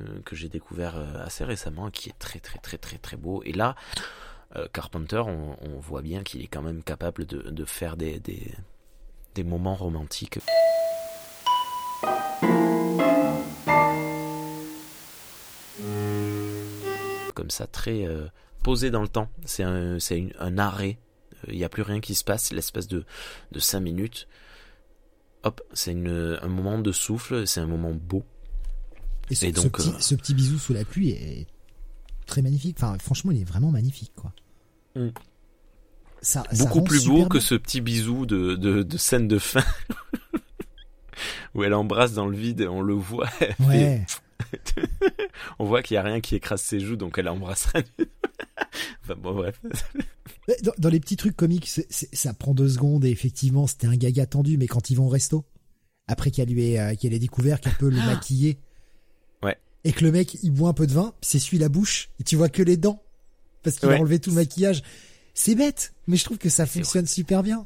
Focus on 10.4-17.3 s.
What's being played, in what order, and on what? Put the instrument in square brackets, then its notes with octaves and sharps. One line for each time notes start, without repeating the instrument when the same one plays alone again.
[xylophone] E5
B5
[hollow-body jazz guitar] D#5 G5
F3 G#3 A#3 E4
C#4 D4 C5 D#5 E5
D#2
[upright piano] D#3 D5 A5 C7
[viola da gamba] G#2 G#3
G4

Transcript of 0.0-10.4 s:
que j'ai découvert assez récemment qui est très très très très très beau. Et là Carpenter, on, voit bien qu'il est quand même capable de, faire des, des, moments romantiques